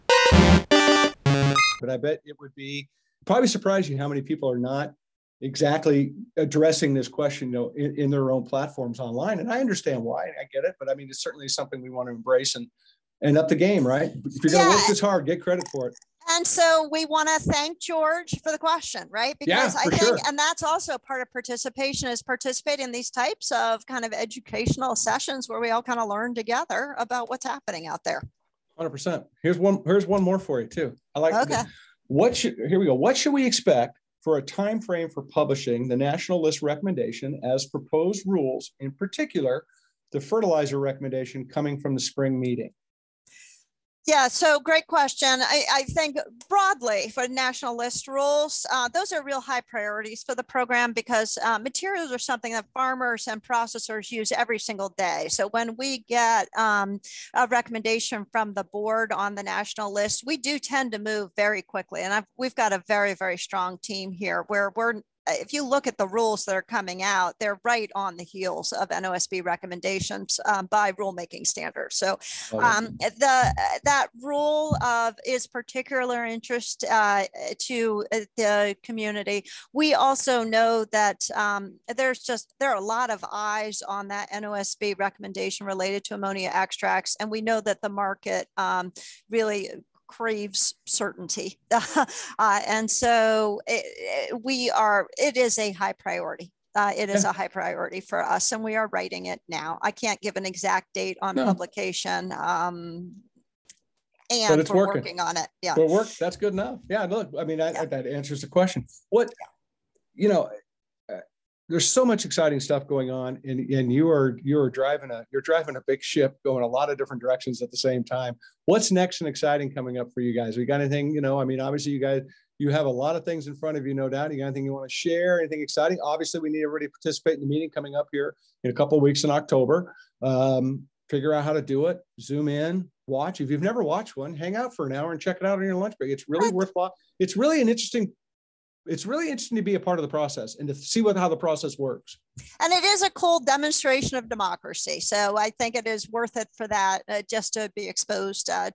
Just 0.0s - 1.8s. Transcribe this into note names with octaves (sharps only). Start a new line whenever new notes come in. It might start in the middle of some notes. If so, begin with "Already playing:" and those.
B4 C5 A#5
D#2 F3 G3
D4 G4 D5
C#3
D#6 C7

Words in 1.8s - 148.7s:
but I bet it would be probably surprise you how many people are not exactly addressing this question you know in, in, their own platforms online. And i understand why i get it but i mean it's certainly something we want to embrace and and up the game right? If you're going to work this hard get credit for it and so we want to thank George for the question, right? Because yeah, I think, sure. and that's also part of participation is participate in these types of kind of educational sessions where we all kind of learn together about what's happening out there. Hundred percent. Here's one. Here's one more for you too. I like. Okay. What should here we go? What should we expect for a time frame for publishing the national list recommendation as proposed rules, in particular, the fertilizer recommendation coming from the spring meeting? Yeah, so great question. I, I think broadly for national list rules, uh, those are real high priorities for the program because uh, materials are something that farmers and processors use every single day. So when we get um, a recommendation from the board on the national list, we do tend to move very quickly. And I've, we've got a very, very strong team here where we're if you look at the rules that are coming out, they're right on the heels of NOSB recommendations um, by rulemaking standards. So um, the that rule of is particular interest uh, to uh, the community. We also know that um, there's just there are a lot of eyes on that NOSB recommendation related to ammonia extracts, and we know that the market um, really craves certainty. uh, and so it, it, we are, it is a high priority. Uh, it is a high priority for us, and we are writing it now. I can't give an exact date on no. publication. Um, and but it's we're working. working on it. Yeah. We're work. That's good enough. Yeah. Look, I mean, I, yeah. that answers the question. What, you know, there's so much exciting stuff going on and, and you are you're driving a you're driving a big ship going a lot of different directions at the same time. What's next and exciting coming up for you guys? We got anything you know i mean obviously you guys you have a lot of things in front of you no doubt. You got anything you want to share? Anything exciting? Obviously we need everybody to participate in the meeting coming up here in a couple of weeks in october. Um, figure out how to do it. Zoom in watch. If you've never watched one hang out for an hour and check it out on your lunch break. It's really worthwhile. It's really an interesting it's really interesting to be a part of the process and to see what how the process works. And it is a cool demonstration of democracy. So i think it is worth it for that uh, just to be exposed uh,